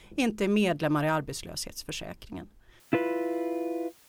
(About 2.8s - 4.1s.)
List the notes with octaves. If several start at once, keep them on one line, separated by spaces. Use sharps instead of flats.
E4 F4 B4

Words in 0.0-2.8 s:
Inte är medlemmar i arbetslöshetsförsäkringen.